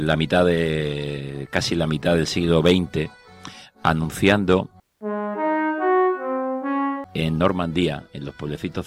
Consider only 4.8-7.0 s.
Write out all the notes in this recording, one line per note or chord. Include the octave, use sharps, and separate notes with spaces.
G#3
D#4
F#4
C4
C#4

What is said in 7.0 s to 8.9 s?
en Normandía, en los pueblecitos